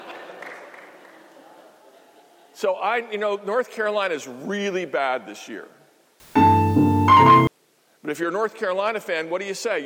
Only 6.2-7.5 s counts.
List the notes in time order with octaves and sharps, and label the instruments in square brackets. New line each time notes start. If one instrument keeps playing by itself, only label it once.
[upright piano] G2 E3 A3 [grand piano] A5
[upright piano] G2 D3 F3 A#3
[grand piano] C6
[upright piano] C3 E3 A#3 E4 A4 [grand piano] A#5
[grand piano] C6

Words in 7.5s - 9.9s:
But if you're a North Carolina fan, what do you say?